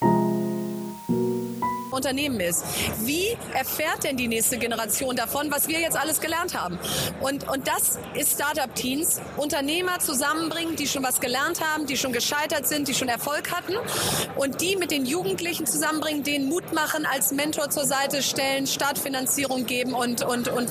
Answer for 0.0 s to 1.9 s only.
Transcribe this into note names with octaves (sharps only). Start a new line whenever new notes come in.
C3 F3 G#3 A#5
B2 F#3 A#3
B5